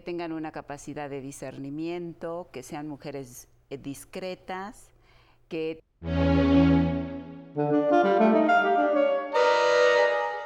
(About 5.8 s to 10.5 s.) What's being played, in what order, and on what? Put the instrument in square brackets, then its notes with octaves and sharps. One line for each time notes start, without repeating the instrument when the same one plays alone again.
[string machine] E2 C#4
[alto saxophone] D3
D4
F4
G3
A3
D#4
F5
G4
D4
C#5
[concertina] A#4 D#5 [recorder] B4 [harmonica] D5 A#5
[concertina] G#4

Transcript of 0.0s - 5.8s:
tengan una capacidad de discernimiento, que sean mujeres eh, discretas, que